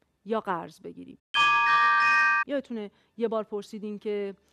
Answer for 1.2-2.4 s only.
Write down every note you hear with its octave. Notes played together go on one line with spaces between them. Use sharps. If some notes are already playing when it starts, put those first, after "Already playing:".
A#5 D6 G#6 D#7 G7
D6 G6 A#6
G6 A#6 D#7